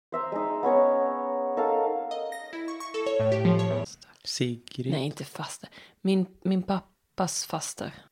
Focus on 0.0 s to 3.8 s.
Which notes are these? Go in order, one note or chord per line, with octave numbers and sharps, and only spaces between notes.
C5 E5 A#5
G#3 D#4
B3 C#4 C#5 A#5
D#4 A4 A#4 F5
D#5
A#6
E4
C#6
C#6
A4
C#5
A2
G4
F3
C#5
E2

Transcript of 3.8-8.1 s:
Sigrid. Nej, inte faster. Min, min pappas faster,